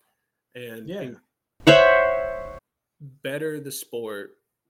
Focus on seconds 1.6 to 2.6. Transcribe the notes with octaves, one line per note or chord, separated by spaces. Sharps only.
C5 C#5 E5 F#5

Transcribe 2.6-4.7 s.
better the sport,